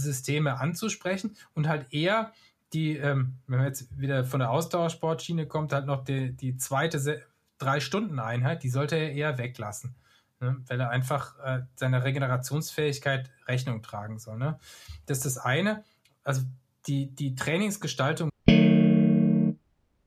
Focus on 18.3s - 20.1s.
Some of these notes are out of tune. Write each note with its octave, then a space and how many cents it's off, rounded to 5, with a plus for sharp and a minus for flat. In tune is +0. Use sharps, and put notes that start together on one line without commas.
D#3 -15 F#3 +0 A3 +30